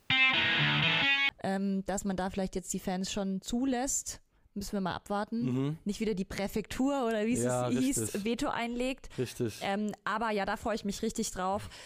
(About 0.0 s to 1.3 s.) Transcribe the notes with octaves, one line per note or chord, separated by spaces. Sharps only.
C4
E3 A#3
D2
E3 D4
C#4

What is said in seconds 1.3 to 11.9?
Ähm, dass man da vielleicht jetzt die Fans schon zulässt Müssen wir mal abwarten. Mhm. Nicht wieder die Präfektur oder wie es ja, hieß, Veto einlegt. Richtig. Ähm, aber ja, da freue ich mich richtig drauf.